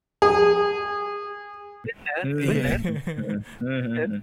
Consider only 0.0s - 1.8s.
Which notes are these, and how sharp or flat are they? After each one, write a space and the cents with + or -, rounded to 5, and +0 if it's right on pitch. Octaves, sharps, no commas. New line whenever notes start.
G#4 -25